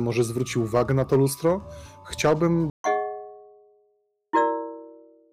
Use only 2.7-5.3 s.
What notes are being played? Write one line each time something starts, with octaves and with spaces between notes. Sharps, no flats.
G#4 D#5 F#5 C#6
E4 F#4 A#4 D5 E6